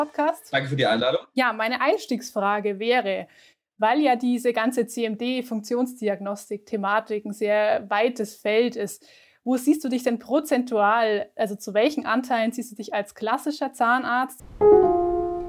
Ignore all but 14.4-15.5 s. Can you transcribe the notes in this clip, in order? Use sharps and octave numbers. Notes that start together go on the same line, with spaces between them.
G#4
F#4
F4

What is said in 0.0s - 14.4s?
Podcast. Danke für die Einladung. Ja, meine Einstiegsfrage wäre, weil ja diese ganze CMD-Funktionsdiagnostik-Thematik ein sehr weites Feld ist, wo siehst du dich denn prozentual? Also zu welchen Anteilen siehst du dich als klassischer Zahnarzt?